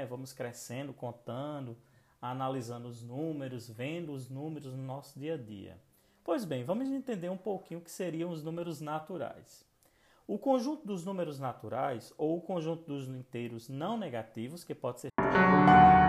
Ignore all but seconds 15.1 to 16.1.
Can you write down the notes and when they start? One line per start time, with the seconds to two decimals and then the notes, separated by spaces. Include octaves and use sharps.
15.18 F1
15.35 F#3
15.51 D3
15.67 D#2 F#5